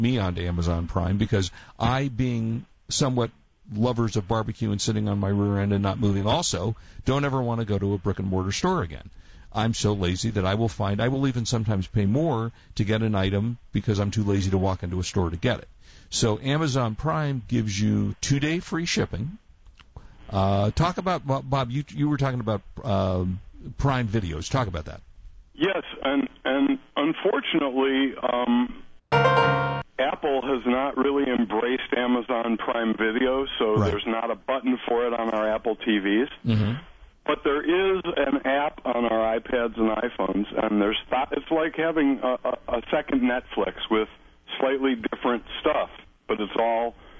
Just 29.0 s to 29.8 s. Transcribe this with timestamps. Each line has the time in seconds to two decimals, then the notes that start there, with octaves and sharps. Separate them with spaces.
29.12 C#2 A#4
29.24 C5
29.37 A#4
29.42 C#2